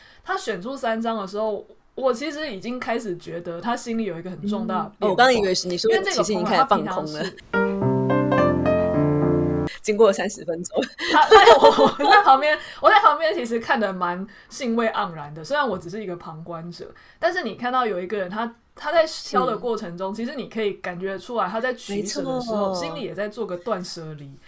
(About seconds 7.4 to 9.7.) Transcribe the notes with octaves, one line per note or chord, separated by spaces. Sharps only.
G3 A#4
C3
D4 C5
C5
F2 D5
A3 D#5
D3
F2